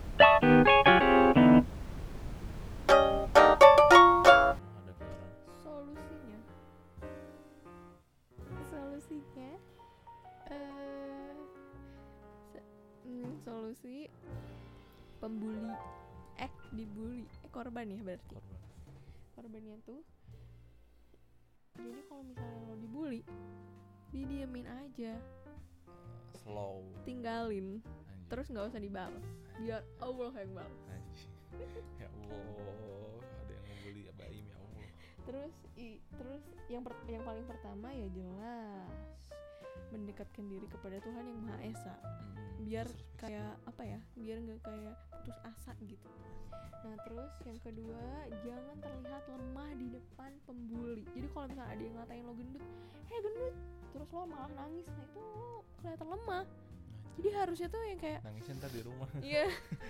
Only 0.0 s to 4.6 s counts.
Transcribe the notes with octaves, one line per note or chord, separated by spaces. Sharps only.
D5 E5 A5 C#6 D#6
D#3 B3 G4
G#4 C#5 G#5
F#3 F4 G4 C#5 G#5
C4 F4 G4 G#4 C#5
D3 E3 B3 D#4
G3 C#4 D#5
D3 G3 A#3 D#4
C#5 D5 A5
D5
F4 A#5 C6 C#6
C#3 E3 C#5 F5